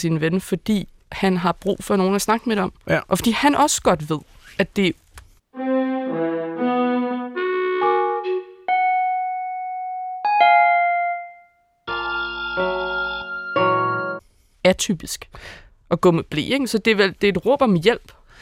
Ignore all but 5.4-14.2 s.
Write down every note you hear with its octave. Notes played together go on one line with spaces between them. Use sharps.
C4
E3
B3
F#4
A#4 G#5 D6
F#4
F#5
G#5
F5
A1 A#3 F4 G#5 A5 F6
F#3 E5
A#2 E3 F#3 G#3 C#5